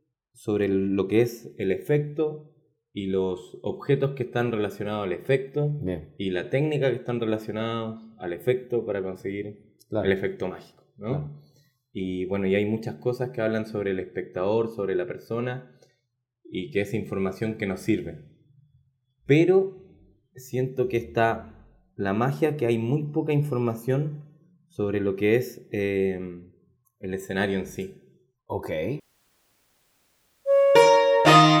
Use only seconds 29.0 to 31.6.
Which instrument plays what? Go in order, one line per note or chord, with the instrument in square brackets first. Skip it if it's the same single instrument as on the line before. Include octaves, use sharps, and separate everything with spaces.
[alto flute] C#5
[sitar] A#4
D#3 F4 D#5